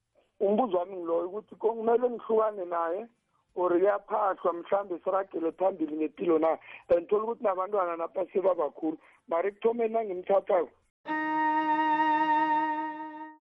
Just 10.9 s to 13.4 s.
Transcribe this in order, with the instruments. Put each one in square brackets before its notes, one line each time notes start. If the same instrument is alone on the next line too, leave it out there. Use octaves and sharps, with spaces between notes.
[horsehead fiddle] D#4 A#5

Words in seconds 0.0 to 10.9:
Umbuzo wami ngiloyo ukuthi kumele ngihlukane naye or iyaphahlwa mhlambe siragele phambili ngempilo na? And thola ukuthi nabantwana napha sebabakhulu mari ekuthomeni nangimthathako